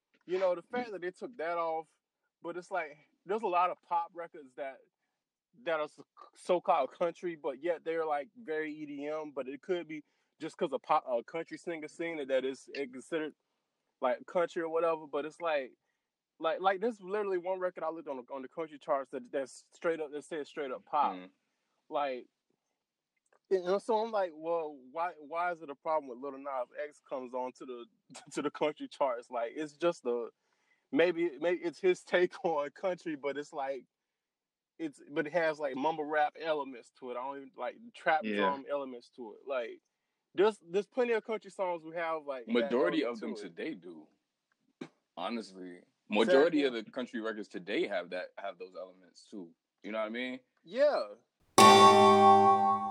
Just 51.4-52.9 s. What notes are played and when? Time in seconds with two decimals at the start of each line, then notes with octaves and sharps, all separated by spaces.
51.58 G#2 G4 G5 A5 C#6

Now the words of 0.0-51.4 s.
you know, the fact that they took that off, but it's like there's a lot of pop records that that are so called country, but yet they're like very EDM, but it could be just because a pop a country singer singing it that is it considered like country or whatever. But it's like like like there's literally one record I looked on the on the country charts that that's straight up that says straight up pop Mm. Like you know, so I'm like, well, why why is it a problem with Little Nas X comes on to the to the country charts? Like it's just a maybe maybe it's his take on country, but it's like it's but it has like mumble rap elements to it. I don't even like trap Yeah. drum elements to it. Like there's there's plenty of country songs we have like Majority of them to today do. Honestly, majority Say of the country records today have that have those elements too. You know what I mean? Yeah.